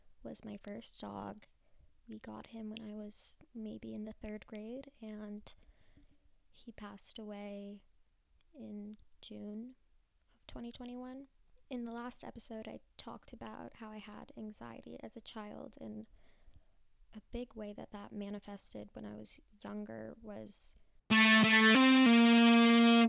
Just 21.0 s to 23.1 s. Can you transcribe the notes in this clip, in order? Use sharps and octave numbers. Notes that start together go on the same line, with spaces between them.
A3
A3
C4
A#3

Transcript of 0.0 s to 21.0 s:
was my first dog. We got him when I was maybe in the third grade, and he passed away in June of 2021. In the last episode, I talked about how I had anxiety as a child and a big way that that manifested when I was younger was